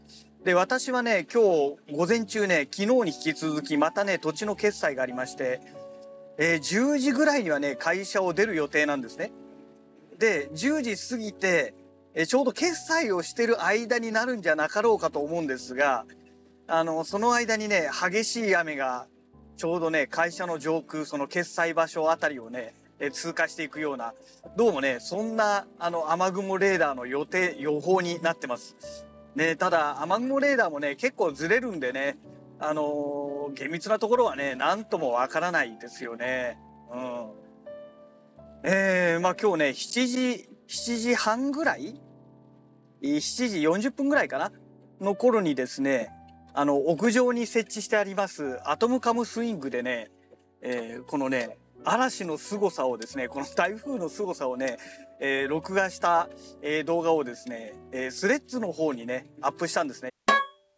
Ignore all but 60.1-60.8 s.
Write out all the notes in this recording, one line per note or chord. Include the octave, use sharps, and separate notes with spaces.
C#5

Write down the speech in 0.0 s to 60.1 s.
で私はね今日午前中ね昨日に引き続きまたね土地の決済がありまして えー、10時ぐらいにはね会社を出る予定なんですね。で10時過ぎて えちょうど決済をしてる間になるんじゃなかろうかと思うんですがあのその間にね激しい雨がちょうどね、会社の上空、その決済場所あたりをね、え通過していくような、どうもね、そんな、あの、雨雲レーダーの予定、予報になってます。ね、ただ、雨雲レーダーもね、結構ずれるんでね、あのー、厳密なところはね、なんともわからないですよね。うん。えー、まあ今日ね、7時、7時半ぐらい ?7 時40分ぐらいかな？の頃にですね、あの、屋上に設置してありますアトムカムスイングでね、えー、このね、嵐の凄さをですね、この台風の凄さをね、えー、録画した、えー、動画をですね、えー、スレッズの方にね、アップしたんですね。